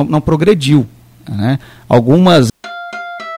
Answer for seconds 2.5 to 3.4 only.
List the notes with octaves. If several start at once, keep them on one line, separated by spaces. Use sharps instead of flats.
F5
F5
E5